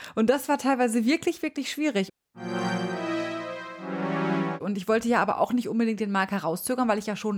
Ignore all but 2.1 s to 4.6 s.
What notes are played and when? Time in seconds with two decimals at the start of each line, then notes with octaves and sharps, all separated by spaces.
2.34 A#2 F3 F#3 G5 G6
2.86 E4 D#5 E5
3.35 C5
3.76 E3 F#3 G3 C#4